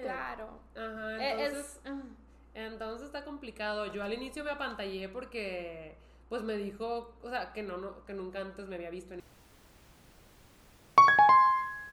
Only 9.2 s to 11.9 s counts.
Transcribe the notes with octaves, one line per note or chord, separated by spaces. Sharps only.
C#6
G#6
G#5
C6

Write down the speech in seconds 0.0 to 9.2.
Claro. Ajá, Eh, entonces, es. ah. entonces está complicado. Yo al inicio me apantallé porque pues me dijo, o sea, que no, no que nunca antes me había visto en